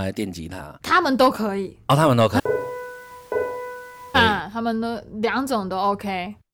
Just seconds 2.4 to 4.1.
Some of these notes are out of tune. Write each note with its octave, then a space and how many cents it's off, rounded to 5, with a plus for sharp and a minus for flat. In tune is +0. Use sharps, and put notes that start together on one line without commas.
B4 +5
B4 +5